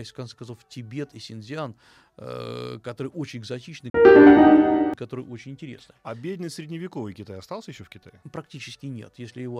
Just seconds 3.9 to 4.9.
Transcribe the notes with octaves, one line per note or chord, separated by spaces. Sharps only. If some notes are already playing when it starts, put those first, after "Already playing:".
A#4
G4
D4
F#5
D#4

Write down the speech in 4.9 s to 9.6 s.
которые очень интересны. А бедный средневековый Китай остался еще в Китае? Практически нет. Если его